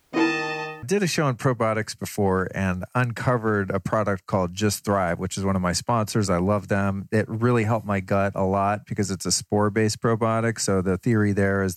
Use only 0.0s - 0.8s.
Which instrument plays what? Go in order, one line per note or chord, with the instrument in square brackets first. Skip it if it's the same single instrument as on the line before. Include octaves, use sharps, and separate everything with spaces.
[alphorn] D#3 [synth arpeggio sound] B3 E4 A#4 [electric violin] D#5 A5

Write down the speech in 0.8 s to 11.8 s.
did a show on probiotics before and uncovered a product called Just Thrive, which is one of my sponsors. I love them. It really helped my gut a lot because it's a spore based probiotic. So the theory there is